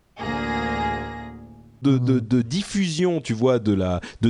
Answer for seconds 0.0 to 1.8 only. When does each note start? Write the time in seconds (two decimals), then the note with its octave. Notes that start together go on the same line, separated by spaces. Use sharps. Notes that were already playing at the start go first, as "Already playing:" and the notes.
0.19 A1 D2 A#3 G#4 A#6